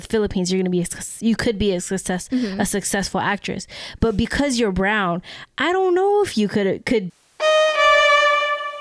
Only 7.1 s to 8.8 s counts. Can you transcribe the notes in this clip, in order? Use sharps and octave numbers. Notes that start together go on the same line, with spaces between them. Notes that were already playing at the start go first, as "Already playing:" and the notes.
D#5
D5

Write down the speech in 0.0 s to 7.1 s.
the Philippines, you're gonna be a, you could be a success mm-hmm. a successful actress." But because you're brown, I don't know if you could could